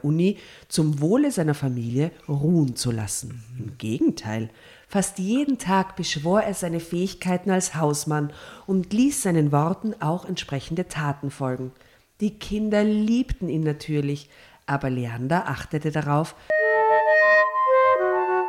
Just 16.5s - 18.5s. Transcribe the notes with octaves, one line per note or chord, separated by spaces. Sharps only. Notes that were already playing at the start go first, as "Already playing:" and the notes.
Already playing: D#5
A4
A5
D#5
D#5
C6
C6
C6
C5
D#5
F#4
A5
F#4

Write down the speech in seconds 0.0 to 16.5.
Uni zum Wohle seiner Familie ruhen zu lassen. Im Gegenteil, fast jeden Tag beschwor er seine Fähigkeiten als Hausmann und ließ seinen Worten auch entsprechende Taten folgen. Die Kinder liebten ihn natürlich, aber Leander achtete darauf,